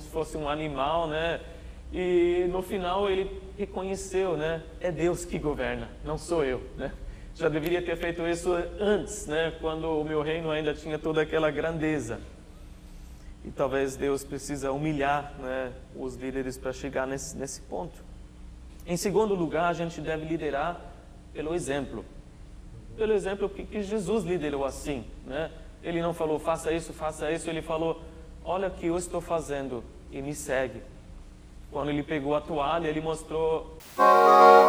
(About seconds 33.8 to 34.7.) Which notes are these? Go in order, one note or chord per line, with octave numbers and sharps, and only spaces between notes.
G#3 C#4 F#4 C5
A#4
G#4
A#4